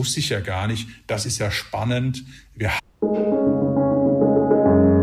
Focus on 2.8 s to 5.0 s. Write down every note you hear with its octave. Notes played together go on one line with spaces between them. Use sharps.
G#3
G#3
C#4
C#3
C#3
C#4
C#4
C#3
G#3
G#3
G#3
F#2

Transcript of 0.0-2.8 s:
wusste ich ja gar nicht, das ist ja spannend, wir